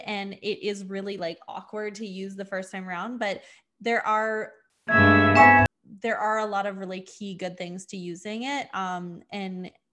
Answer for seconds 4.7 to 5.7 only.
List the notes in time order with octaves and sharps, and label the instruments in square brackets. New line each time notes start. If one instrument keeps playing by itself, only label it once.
[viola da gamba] G2 G#3 A3 [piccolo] E5 [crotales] G#6
[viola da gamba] B3 C4 [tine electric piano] E5 G#5 C#6 [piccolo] B6 [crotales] E7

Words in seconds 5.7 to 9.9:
there are a lot of really key good things to using it um and